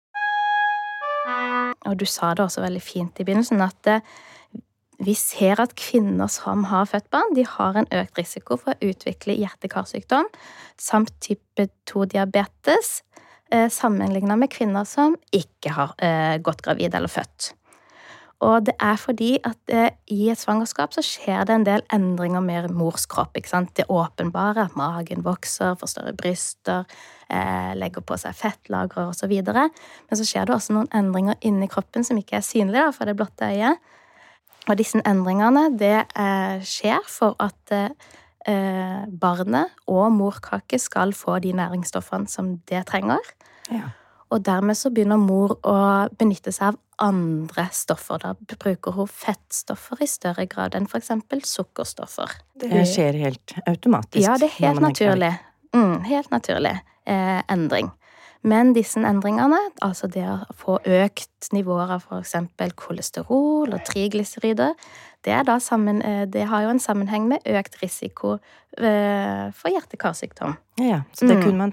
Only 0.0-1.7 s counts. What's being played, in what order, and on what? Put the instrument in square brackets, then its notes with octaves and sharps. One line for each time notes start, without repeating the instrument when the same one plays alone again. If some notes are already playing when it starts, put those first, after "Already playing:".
[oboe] G#5
D5
B3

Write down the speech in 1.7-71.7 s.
Og du sa det også veldig fint i begynnelsen, at vi ser at kvinner som har født barn, de har en økt risiko for å utvikle hjerte-karsykdom samt type 2-diabetes eh, sammenlignet med kvinner som ikke har eh, gått gravid eller født. Og det er fordi at eh, i et svangerskap så skjer det en del endringer med mors kropp. ikke sant? Det åpenbare, at magen vokser, får større bryster, legger på seg fettlagre osv. Men så skjer det også noen endringer inni kroppen som ikke er synlige for det blotte øyet. Og disse endringene det eh, skjer for at eh, barnet og morkake skal få de næringsstoffene som det trenger. Ja. Og dermed så begynner mor å benytte seg av andre stoffer. Da bruker hun fettstoffer i større grad enn f.eks. sukkerstoffer. Det skjer helt automatisk? Ja, det er helt naturlig. Mm, helt naturlig eh, endring. Men disse endringene, altså det å få økt nivåer av f.eks. kolesterol og triglycerider, det, sammen, eh, det, har jo en sammenheng med økt risiko eh, for hjerte-karsykdom. Ja, Så det mm. kunne man